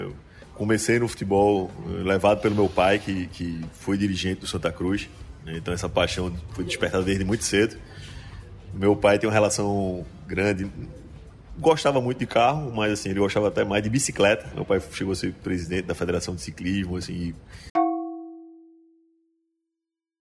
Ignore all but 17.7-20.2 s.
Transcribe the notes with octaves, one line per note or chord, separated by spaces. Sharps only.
E4 F5 F#5 C#6